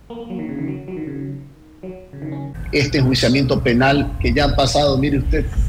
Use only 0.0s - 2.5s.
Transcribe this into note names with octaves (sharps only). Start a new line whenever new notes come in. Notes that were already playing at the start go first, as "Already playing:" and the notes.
A#3
A#3
F#3
D#3
C#3
D#3
F#3
F#3
D#3
C#3
D#3
F#3
C#3
D#3
C#4